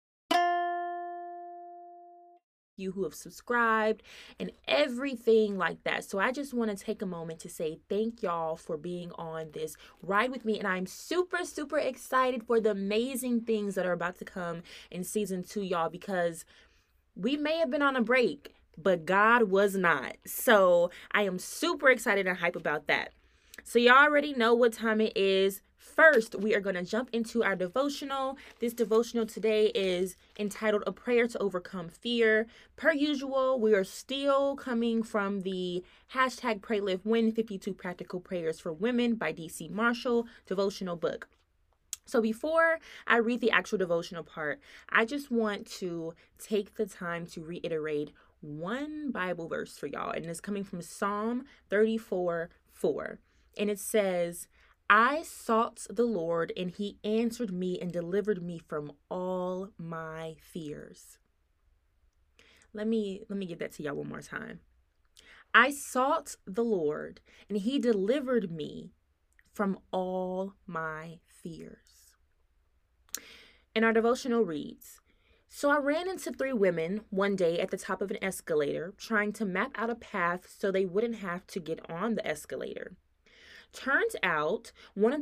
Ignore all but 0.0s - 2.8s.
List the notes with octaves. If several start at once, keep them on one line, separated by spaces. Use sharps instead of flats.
E4 F4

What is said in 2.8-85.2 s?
you who have subscribed, and everything like that. So I just want to take a moment to say thank y'all for being on this ride with me. And I'm super, super excited for the amazing things that are about to come in season two, y'all, because we may have been on a break, but God was not. So I am super excited and hype about that. So, y'all already know what time it is. First, we are going to jump into our devotional. This devotional today is entitled A Prayer to Overcome Fear. Per usual, we are still coming from the hashtag Pray Live Win 52 Practical Prayers for Women by DC Marshall devotional book. So, before I read the actual devotional part, I just want to take the time to reiterate one Bible verse for y'all, and it's coming from Psalm 34 4 and it says, I sought the Lord, and he answered me and delivered me from all my fears. Let me let me give that to y'all one more time. I sought the Lord, and he delivered me from all my fears. And our devotional reads So I ran into three women one day at the top of an escalator, trying to map out a path so they wouldn't have to get on the escalator. Turns out one of